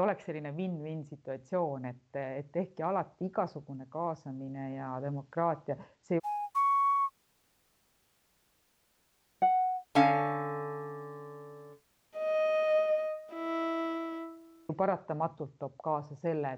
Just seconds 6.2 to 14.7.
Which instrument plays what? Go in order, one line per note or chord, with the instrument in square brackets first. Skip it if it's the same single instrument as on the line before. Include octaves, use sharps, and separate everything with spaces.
[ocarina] G#5
C#6
[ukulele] F#5
[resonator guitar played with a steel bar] D3 C#4 F5
[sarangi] D#5
E4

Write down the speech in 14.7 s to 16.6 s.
ju paratamatult toob kaasa selle,